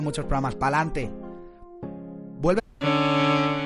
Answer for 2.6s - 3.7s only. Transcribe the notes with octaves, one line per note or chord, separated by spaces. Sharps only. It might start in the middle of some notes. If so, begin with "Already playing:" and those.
D3 C#4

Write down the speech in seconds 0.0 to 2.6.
muchos programas, pa'lante. Vuelve